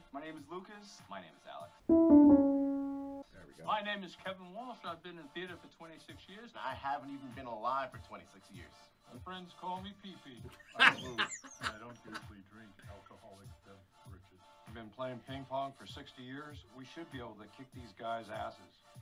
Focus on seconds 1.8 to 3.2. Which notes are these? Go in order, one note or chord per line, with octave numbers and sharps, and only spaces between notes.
E4
D4
D4
C#4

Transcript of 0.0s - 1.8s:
My name is Lucas. My name is Alex.